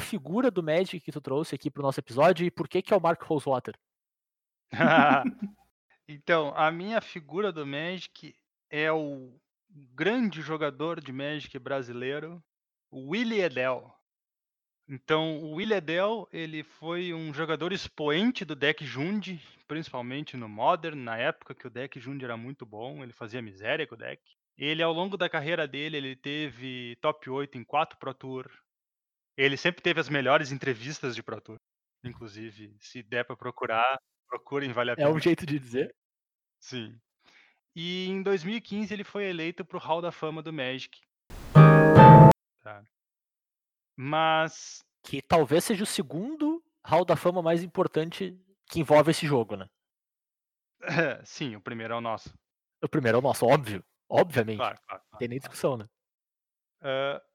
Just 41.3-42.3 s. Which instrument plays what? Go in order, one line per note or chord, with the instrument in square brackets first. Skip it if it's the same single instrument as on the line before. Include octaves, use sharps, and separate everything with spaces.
[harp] D#3 G#3 C#4 G4 G#4
E1 C#3 G#3 A3 C5 A5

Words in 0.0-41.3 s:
figura do Magic que tu trouxe aqui pro nosso episódio e por que que é o Mark Rosewater? então, a minha figura do Magic é o grande jogador de Magic brasileiro, Willie Edel. Então, o Willie Edel, ele foi um jogador expoente do deck Jund, principalmente no Modern, na época que o deck Jund era muito bom, ele fazia miséria com o deck. Ele, ao longo da carreira dele, ele teve top 8 em 4 Pro Tour. Ele sempre teve as melhores entrevistas de Pro Tour. Inclusive, se der pra procurar, procurem, vale a É pena. um jeito de dizer. Sim. E em 2015 ele foi eleito pro Hall da Fama do Magic.